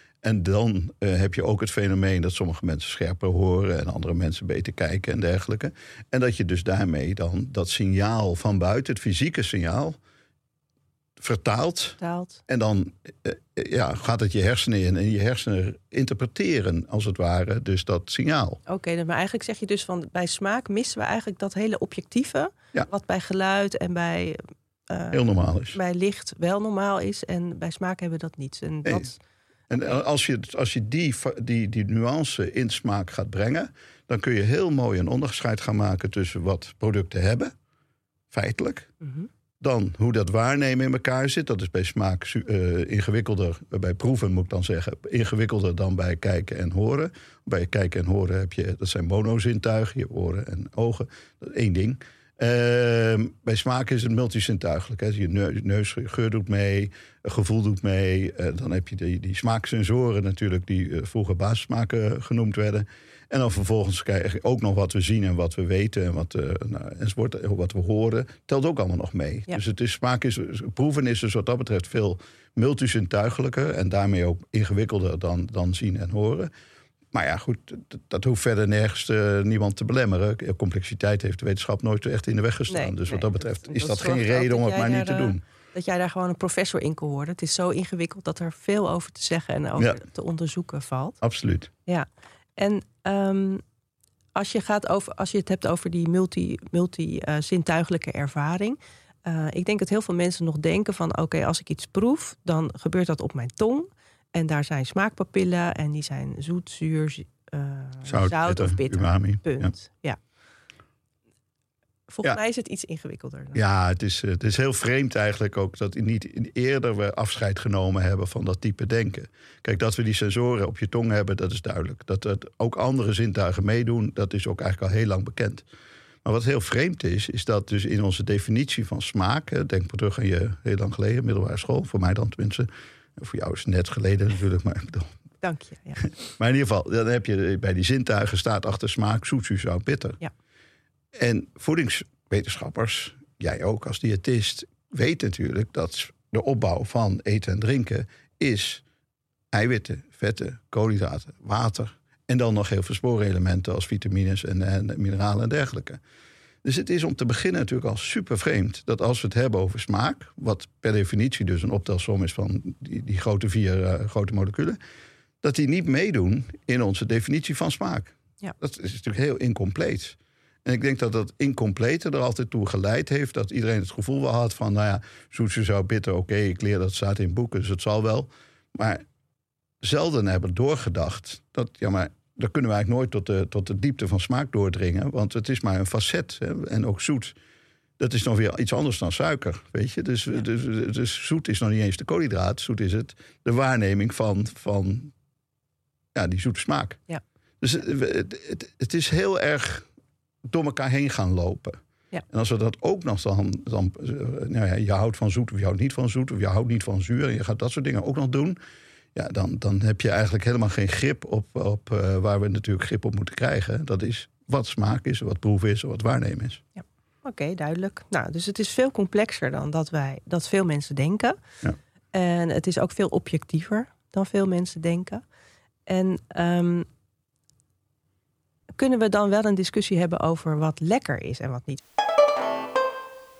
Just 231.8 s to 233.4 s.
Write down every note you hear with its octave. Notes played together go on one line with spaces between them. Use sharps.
G#5
E5
D5
D5
C3 E3 A3
C5